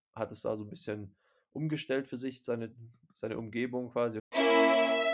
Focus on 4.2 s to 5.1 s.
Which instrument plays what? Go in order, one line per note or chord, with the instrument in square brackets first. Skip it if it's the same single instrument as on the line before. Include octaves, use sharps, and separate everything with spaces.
[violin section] A#3 C#4 E4 E5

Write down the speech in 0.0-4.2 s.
Hat es da so ein bisschen umgestellt für sich, seine, seine Umgebung quasi.